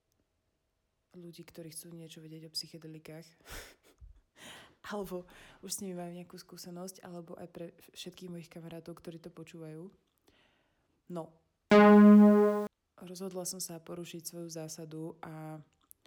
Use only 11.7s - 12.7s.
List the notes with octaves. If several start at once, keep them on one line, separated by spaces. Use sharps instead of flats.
G#3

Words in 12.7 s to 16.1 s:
rozhodla som sa porušiť svoju zásadu a